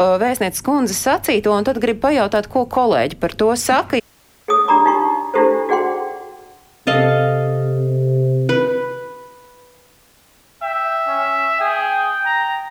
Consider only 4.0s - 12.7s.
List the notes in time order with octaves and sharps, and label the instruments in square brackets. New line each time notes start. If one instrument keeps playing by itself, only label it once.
[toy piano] G#4 C#5 D#6
D4 G4 D5 A#5 B5 D6
D#4 F4 G4 C#6
D4 E4 F4 G4 A4 C5
F#4 G#4 D5 F#5 G5 C6
[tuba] C3 [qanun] A4 D#5 F5
[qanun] B4
[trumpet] E5 [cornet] G5
[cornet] C#4
[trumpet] G#4 [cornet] G5
[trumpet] A#5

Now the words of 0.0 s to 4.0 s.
vēstnieces kundzes sacīto, un tad gribu pajautāt, ko kolēģi par to saka.